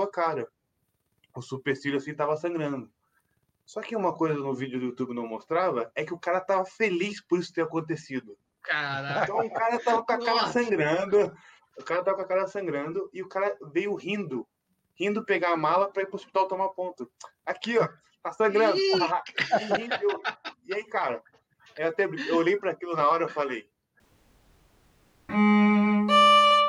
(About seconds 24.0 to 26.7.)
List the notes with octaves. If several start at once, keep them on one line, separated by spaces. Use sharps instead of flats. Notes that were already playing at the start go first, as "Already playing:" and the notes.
G#3
D5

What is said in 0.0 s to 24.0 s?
a cara. O supercílio assim tava sangrando. Só que uma coisa no vídeo do YouTube não mostrava é que o cara tava feliz por isso ter acontecido. Caraca. Então o cara tava com a cara Nossa. sangrando. O cara tava com a cara sangrando e o cara veio rindo rindo pegar a mala para ir pro hospital tomar ponto. Aqui, ó, tá sangrando. e aí, cara, eu até eu olhei para aquilo na hora e falei,